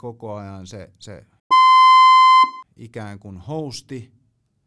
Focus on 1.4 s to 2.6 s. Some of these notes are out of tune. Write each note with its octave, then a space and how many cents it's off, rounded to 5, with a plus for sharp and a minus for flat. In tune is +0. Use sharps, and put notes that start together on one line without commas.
C6 -20